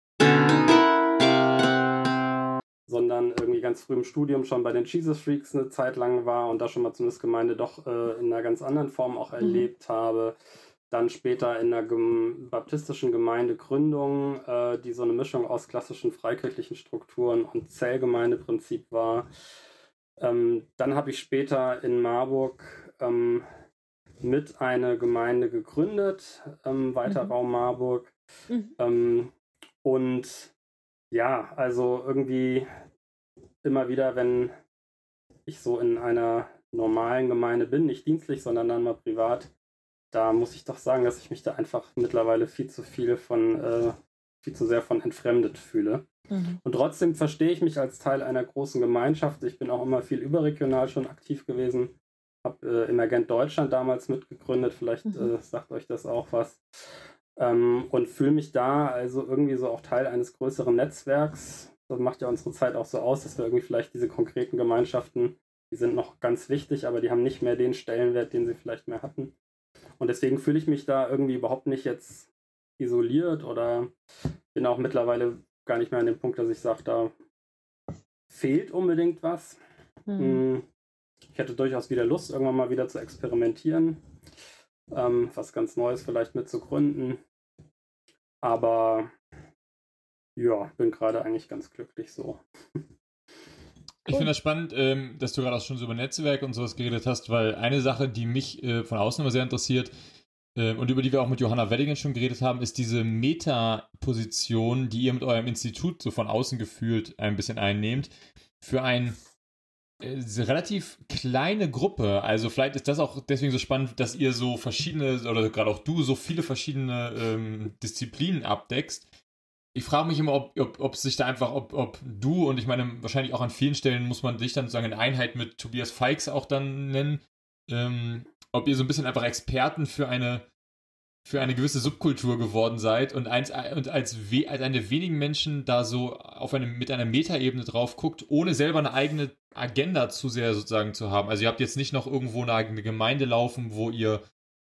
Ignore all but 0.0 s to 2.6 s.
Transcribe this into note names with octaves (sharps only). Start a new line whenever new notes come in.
B2 D3 C#4 A4
D#4
E4 A#4 E5 F#5
C3 F5 C#6 D6
C4 F#5
C4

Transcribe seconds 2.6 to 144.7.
sondern irgendwie ganz früh im Studium schon bei den Jesus Freaks eine Zeit lang war und da schon mal zumindest Gemeinde doch äh, in einer ganz anderen Form auch mhm. erlebt habe. Dann später in der Gem baptistischen Gemeindegründung, äh, die so eine Mischung aus klassischen freikirchlichen Strukturen und Zellgemeindeprinzip war. Ähm, dann habe ich später in Marburg ähm, mit einer Gemeinde gegründet, ähm, weiter mhm. Raum Marburg. Mhm. Ähm, und ja, also irgendwie immer wieder, wenn ich so in einer normalen Gemeinde bin, nicht dienstlich, sondern dann mal privat, da muss ich doch sagen, dass ich mich da einfach mittlerweile viel zu viel von, äh, viel zu sehr von entfremdet fühle. Mhm. Und trotzdem verstehe ich mich als Teil einer großen Gemeinschaft. Ich bin auch immer viel überregional schon aktiv gewesen. Habe äh, Emergent Deutschland damals mitgegründet. Vielleicht mhm. äh, sagt euch das auch was. Ähm, und fühle mich da also irgendwie so auch Teil eines größeren Netzwerks. Das macht ja unsere Zeit auch so aus, dass wir irgendwie vielleicht diese konkreten Gemeinschaften, die sind noch ganz wichtig, aber die haben nicht mehr den Stellenwert, den sie vielleicht mehr hatten. Und deswegen fühle ich mich da irgendwie überhaupt nicht jetzt isoliert oder bin auch mittlerweile gar nicht mehr an dem Punkt, dass ich sage, da fehlt unbedingt was. Mhm. Ich hätte durchaus wieder Lust, irgendwann mal wieder zu experimentieren, ähm, was ganz Neues vielleicht mit zu gründen. Aber ja, bin gerade eigentlich ganz glücklich so. Ich finde das spannend, ähm, dass du gerade auch schon so über Netzwerk und sowas geredet hast, weil eine Sache, die mich äh, von außen immer sehr interessiert äh, und über die wir auch mit Johanna Weddingen schon geredet haben, ist diese Meta-Position, die ihr mit eurem Institut so von außen gefühlt ein bisschen einnehmt, für ein relativ kleine Gruppe. Also vielleicht ist das auch deswegen so spannend, dass ihr so verschiedene, oder gerade auch du, so viele verschiedene ähm, Disziplinen abdeckst. Ich frage mich immer, ob, ob, ob sich da einfach, ob, ob du und ich meine, wahrscheinlich auch an vielen Stellen muss man dich dann sozusagen in Einheit mit Tobias Feix auch dann nennen, ähm, ob ihr so ein bisschen einfach Experten für eine für eine gewisse Subkultur geworden seid und, eins, und als, we, als eine der wenigen Menschen da so auf eine, mit einer Metaebene drauf guckt, ohne selber eine eigene Agenda zu sehr sozusagen zu haben. Also ihr habt jetzt nicht noch irgendwo eine eigene Gemeinde laufen, wo ihr